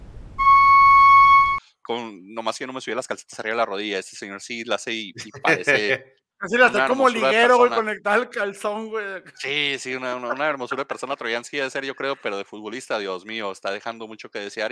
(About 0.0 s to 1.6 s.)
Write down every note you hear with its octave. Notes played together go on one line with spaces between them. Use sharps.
C#6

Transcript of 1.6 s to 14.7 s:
Con, nomás que no me subía las calcetas arriba de la rodilla. Este señor sí la hace y, parece. Así la está como liguero, güey, conectado al calzón, güey. Sí, sí, una, una, hermosura de persona. Troyansky de ser, yo creo, pero de futbolista, Dios mío, está dejando mucho que desear